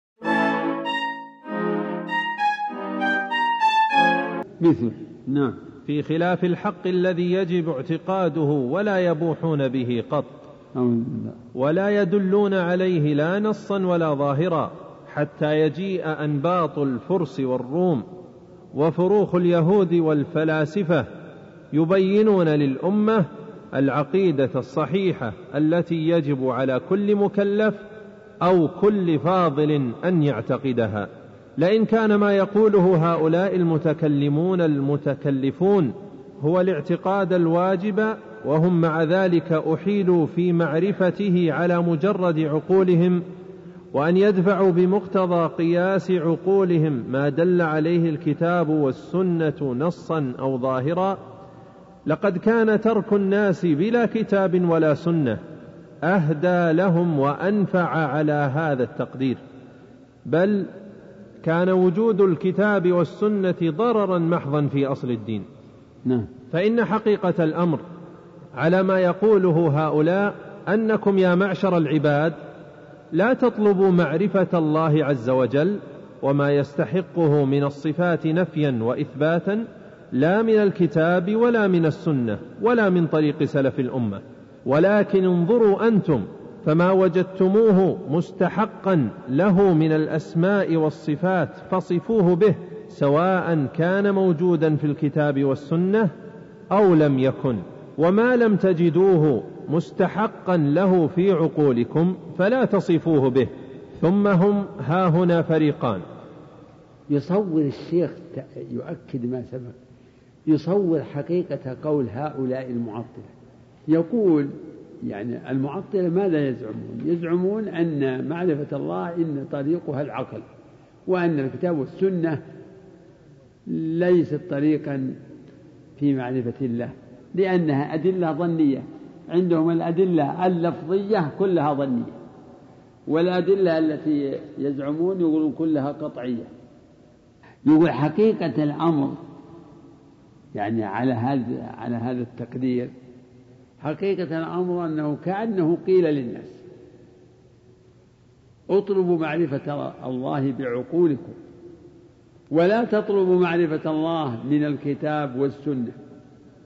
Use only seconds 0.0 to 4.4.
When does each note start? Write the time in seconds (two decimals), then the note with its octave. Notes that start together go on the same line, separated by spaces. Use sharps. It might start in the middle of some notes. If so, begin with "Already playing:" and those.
0.24 E3 A3 C#4 E4 A5
0.85 A#5
1.46 F3 G#3 C4 D#4
2.08 A#5
2.38 G#5
2.69 G3 B3 D#4
3.00 G5
3.31 A#5
3.62 A5
3.92 F3 A3 C#4 G#5